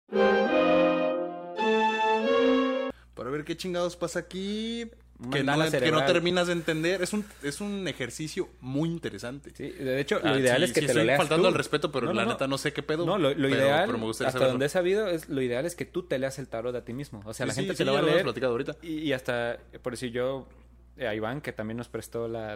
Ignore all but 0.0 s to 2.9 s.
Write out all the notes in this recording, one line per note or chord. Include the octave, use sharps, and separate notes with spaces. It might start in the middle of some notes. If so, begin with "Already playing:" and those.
G3 G#3 G4 A#4 C5 G5
F3 C4 D#4 B4 D#5
F3
A3 A4 A5
C4 A#4 C#5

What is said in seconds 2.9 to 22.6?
para ver qué chingados pasa aquí que no, que no terminas de entender. Es un es un ejercicio muy interesante. Sí, de hecho, lo Ah, ideal sí, es que sí te lo estoy leas faltando al respeto, pero la neta no sé qué pedo, No, lo, lo pero- ideal, pero me gustaría hasta saberlo. donde he sabido, es, lo ideal es que tú te leas el tarot a ti mismo. O sea, Sí, la gente te lo va a lo leer. platicado ahorita. Y, y hasta, por decir yo, a Iván, que también nos prestó la...